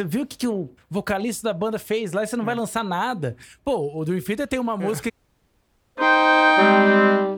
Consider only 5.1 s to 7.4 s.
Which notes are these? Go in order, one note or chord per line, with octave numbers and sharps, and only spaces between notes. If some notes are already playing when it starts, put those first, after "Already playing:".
D#4 C5 G5
G3 G#3 C4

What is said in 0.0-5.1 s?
viu o que, que o vocalista da banda fez lá e você não vai lançar nada. Pô, o Dream Theater tem uma música.